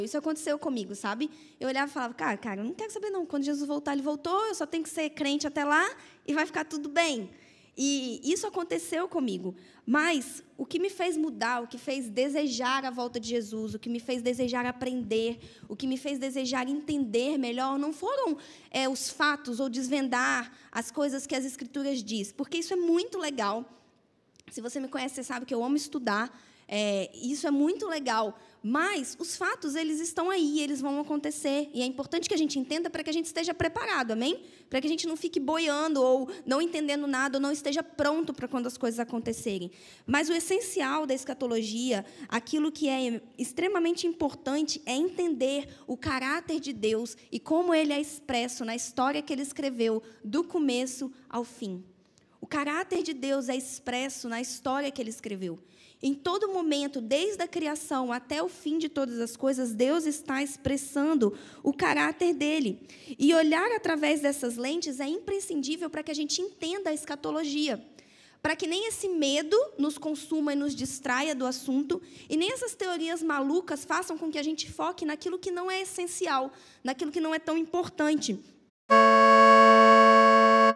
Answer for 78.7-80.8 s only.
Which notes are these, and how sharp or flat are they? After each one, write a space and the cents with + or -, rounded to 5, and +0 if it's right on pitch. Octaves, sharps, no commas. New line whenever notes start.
A3 +30 C#5 +0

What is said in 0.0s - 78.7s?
Isso aconteceu comigo, sabe? Eu olhava e falava, cara, cara, eu não quero saber não. Quando Jesus voltar, ele voltou, eu só tenho que ser crente até lá e vai ficar tudo bem. E isso aconteceu comigo. Mas o que me fez mudar, o que fez desejar a volta de Jesus, o que me fez desejar aprender, o que me fez desejar entender melhor, não foram é, os fatos ou desvendar as coisas que as Escrituras diz, porque isso é muito legal. Se você me conhece, você sabe que eu amo estudar. É, isso é muito legal. Mas os fatos, eles estão aí, eles vão acontecer. E é importante que a gente entenda para que a gente esteja preparado, amém? Para que a gente não fique boiando ou não entendendo nada, ou não esteja pronto para quando as coisas acontecerem. Mas o essencial da escatologia, aquilo que é extremamente importante, é entender o caráter de Deus e como ele é expresso na história que ele escreveu, do começo ao fim. O caráter de Deus é expresso na história que ele escreveu. Em todo momento, desde a criação até o fim de todas as coisas, Deus está expressando o caráter dele. E olhar através dessas lentes é imprescindível para que a gente entenda a escatologia. Para que nem esse medo nos consuma e nos distraia do assunto, e nem essas teorias malucas façam com que a gente foque naquilo que não é essencial, naquilo que não é tão importante.